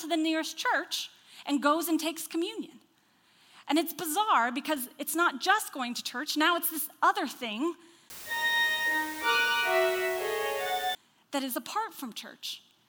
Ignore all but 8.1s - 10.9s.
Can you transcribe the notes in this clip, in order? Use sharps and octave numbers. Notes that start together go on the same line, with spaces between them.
D#5 A#5 A#6
D#4
A#4 A#5 D6 D#6 F6 F#6
F#4 E5
G#4 A4 C#5 D#5
F#5 A6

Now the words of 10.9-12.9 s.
that is apart from church.